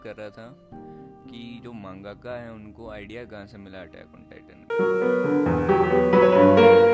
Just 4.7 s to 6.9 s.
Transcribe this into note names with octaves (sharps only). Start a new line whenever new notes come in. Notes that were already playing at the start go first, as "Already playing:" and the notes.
Already playing: A#4
F#3
B3
D3
E2
F#3 G4
G4
B3
F#3 B4
C#5
G2 B4
A#3 A#4